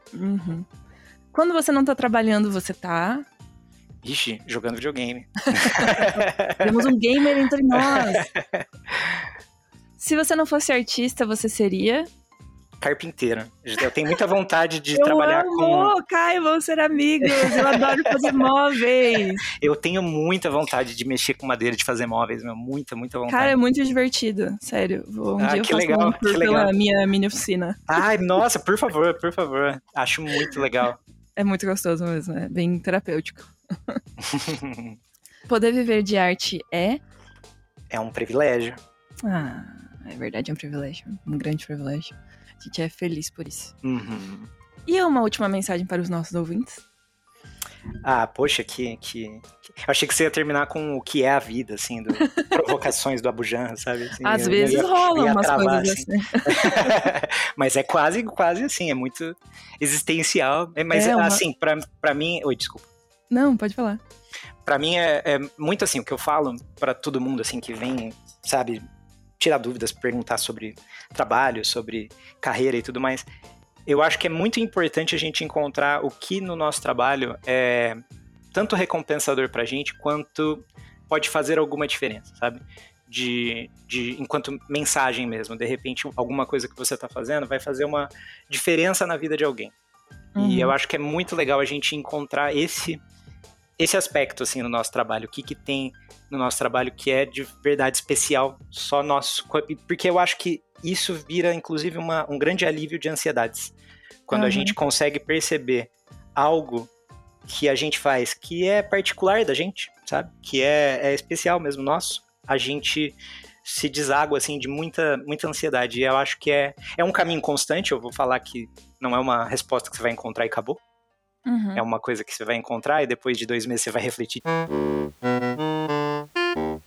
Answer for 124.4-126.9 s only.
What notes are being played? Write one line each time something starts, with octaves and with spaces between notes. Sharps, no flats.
E3
D2
B2
B2
D#3
D3
F4
D#2